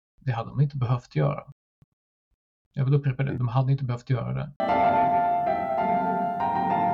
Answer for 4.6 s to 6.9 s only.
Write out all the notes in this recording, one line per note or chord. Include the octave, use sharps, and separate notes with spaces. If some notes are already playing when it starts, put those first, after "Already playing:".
Already playing: D5 E5 G5
F5 A5
F5 A5
E5 G5
F5 A5
G5 A#5
G5 A#5
F5 A5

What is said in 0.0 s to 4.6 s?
Det hade de inte behövt göra. Jag vill upprepa det, de hade inte behövt göra det.